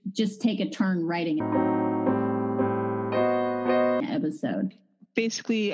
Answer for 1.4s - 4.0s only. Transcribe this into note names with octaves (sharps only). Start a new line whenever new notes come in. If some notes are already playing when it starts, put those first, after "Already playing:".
Already playing: A2 F#3 C4 D#4
A2 F#3 C4 D#4
A2 G3 C4
A2 G3 C4
B3 F#4 C5 D#5
B3 F#4 C5 D#5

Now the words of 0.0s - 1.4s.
just take a turn writing